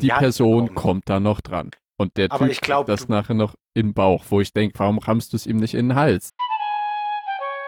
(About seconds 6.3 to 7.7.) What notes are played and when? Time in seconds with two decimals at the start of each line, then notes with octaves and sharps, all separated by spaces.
6.39 B5
6.49 A5
6.59 G#5
7.26 G5
7.40 C#5